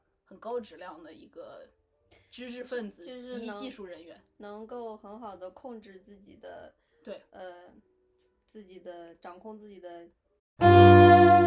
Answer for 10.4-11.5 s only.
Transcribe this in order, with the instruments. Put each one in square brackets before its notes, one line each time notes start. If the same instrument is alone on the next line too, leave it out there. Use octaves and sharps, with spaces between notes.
[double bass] G2 [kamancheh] F4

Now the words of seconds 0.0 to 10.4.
很高质量的一个知识分子及技术人员。能够很好的控制自己的对呃自己的掌控自己的